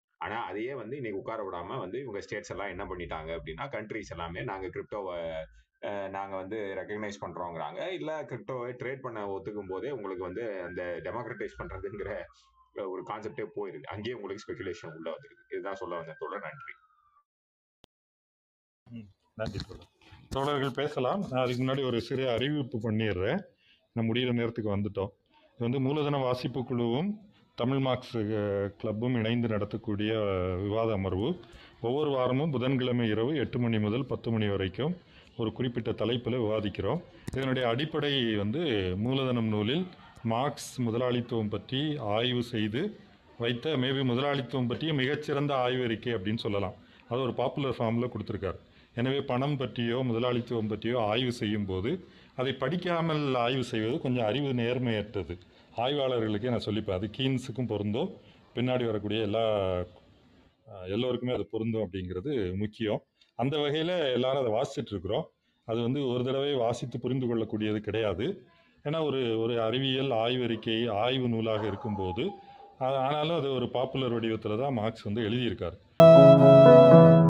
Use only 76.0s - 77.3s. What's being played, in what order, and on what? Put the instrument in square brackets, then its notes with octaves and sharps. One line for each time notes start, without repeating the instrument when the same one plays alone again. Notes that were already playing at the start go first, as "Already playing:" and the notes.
Already playing: [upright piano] E3 [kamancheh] E5
[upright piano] C#3
[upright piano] C#3 [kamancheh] E5
[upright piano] B3
E3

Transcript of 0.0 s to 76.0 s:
ஆனா அதையே வந்து இன்னைக்கு உட்கார விடாம வந்து இவங்க ஸ்டேட்ஸ் எல்லாம் என்ன பண்ணிட்டாங்க அப்படின்னா கண்ட்ரிஸ் எல்லாமே நாங்க கிரிப்டோவை நாங்க வந்து ரெக்கக்னைஸ் பண்றோங்கிறாங்க. இல்ல கிரிப்டோவை ட்ரேட் பண்ண ஒத்துக்கும் போதே உங்களுக்கு வந்து அந்த டெமோக்ரட்டைஸ் பண்றதுங்கிற ஒரு கான்செப்டே போயிருது. அங்கேயே உங்களுக்கு ஸ்பெகுலேஷன் உள்ள வந்துருது. இதுதான் சொல்ல வந்த தோழர் நன்றி. நன்றி தோழர். தோழர்கள் பேசலாம். நான் அதுக்கு முன்னாடி ஒரு சிறிய அறிவிப்பு பண்ணிடுறேன். நான் முடிகிற நேரத்துக்கு வந்துட்டோம். இது வந்து மூலதன வாசிப்பு குழுவும் தமிழ் மார்க்ஸ் கிளப்பும் இணைந்து நடத்தக்கூடிய விவாத அமர்வு. ஒவ்வொரு வாரமும் புதன்கிழமை இரவு எட்டு மணி முதல் பத்து மணி வரைக்கும் ஒரு குறிப்பிட்ட தலைப்பில் விவாதிக்கிறோம். இதனுடைய அடிப்படை வந்து மூலதனம் நூலில் மார்க்ஸ் முதலாளித்துவம் பற்றி ஆய்வு செய்து வைத்த மேபி முதலாளித்துவம் பற்றிய மிகச்சிறந்த ஆய்வறிக்கை அப்படின்னு சொல்லலாம். அது ஒரு பாப்புலர் ஃபார்மில் கொடுத்துருக்காரு. எனவே பணம் பற்றியோ முதலாளித்துவம் பற்றியோ ஆய்வு செய்யும் போது அதை படிக்காமல் ஆய்வு செய்வது கொஞ்சம் அறிவு நேர்மையற்றது. ஆய்வாளர்களுக்கே நான் சொல்லிப்பேன் அது கீன்ஸுக்கும் பொருந்தும். பின்னாடி வரக்கூடிய எல்லா எல்லோருக்குமே அது பொருந்தும் அப்படிங்கிறது முக்கியம். அந்த வகையில் எல்லாரும் அதை வாசிச்சுட்டு இருக்கிறோம் அது வந்து ஒரு தடவை வாசித்து புரிந்து கொள்ளக்கூடியது கிடையாது. ஏன்னா ஒரு ஒரு அறிவியல் ஆய்வறிக்கை ஆய்வு நூலாக இருக்கும்போது ஆனாலும் அது ஒரு பாப்புலர் வடிவத்தில் தான் மார்க்ஸ் வந்து எழுதியிருக்கார்.